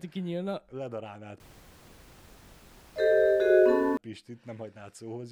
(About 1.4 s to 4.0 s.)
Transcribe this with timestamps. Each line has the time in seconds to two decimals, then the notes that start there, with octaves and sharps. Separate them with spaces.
2.96 G4 A4 C5 D#5
3.40 F#4 G#4 C5 D#5
3.66 B3 C#4 A4 A5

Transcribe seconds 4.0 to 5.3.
Pistit, nem hagynád szóhoz